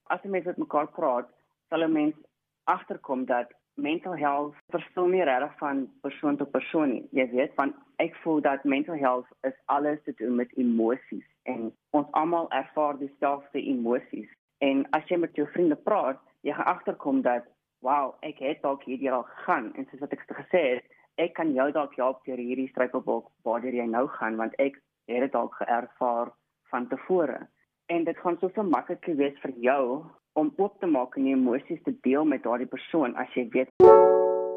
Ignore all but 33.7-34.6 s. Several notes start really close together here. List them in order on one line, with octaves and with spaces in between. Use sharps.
F#4 A4 C#5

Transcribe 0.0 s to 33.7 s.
As jy met mekaar praat, sal 'n mens agterkom dat mental health verskil nie regtig van persoon tot persoon nie. Jy weet, van ek voel dat mental health is alles te doen met emosies en ons almal ervaar dieselfde emosies. En as jy met jou vriende praat, jy gaan agterkom dat wow, ek het dalk hierdie al gegaan en soos wat ek gesê het, ek kan jou dalk help deur hierdie struikelblok waar jy nou gaan want ek het dit dalk geervaar van tevore. En dit gaan so so maklik wees vir jou om oop te maak en jou emosies te deel met daardie persoon as jy weet